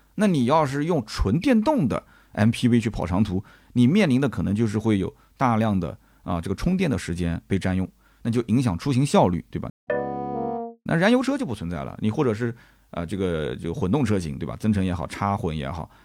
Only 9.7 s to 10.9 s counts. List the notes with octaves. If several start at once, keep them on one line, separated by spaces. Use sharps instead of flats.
C#2 B3 B4 D5 D#5
A#3